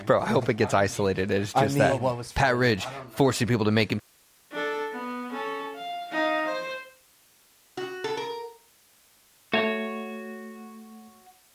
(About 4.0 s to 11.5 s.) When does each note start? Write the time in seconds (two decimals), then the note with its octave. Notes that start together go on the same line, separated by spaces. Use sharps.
4.51 D4 A4
4.92 B3
5.32 C#4 A4
5.75 F5
6.11 D#4 F5
6.46 C5
7.77 F#4
8.04 A4
8.17 A#4
9.54 A3 F#4 C#5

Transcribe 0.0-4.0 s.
Bro, I hope it gets isolated. It's I just mean- that What was for Pat Ridge forcing people to make him